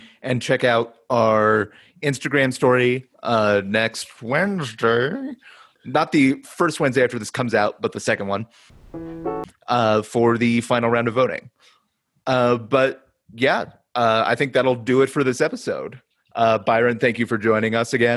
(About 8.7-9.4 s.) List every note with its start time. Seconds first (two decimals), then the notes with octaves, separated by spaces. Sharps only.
8.94 E3
9.24 C#4 F#4 A4